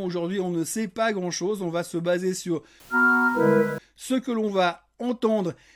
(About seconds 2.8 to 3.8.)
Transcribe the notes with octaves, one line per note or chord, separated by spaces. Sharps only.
B3 F#4 A#5 F6
D3 G3 G#3 E4 A#4 B4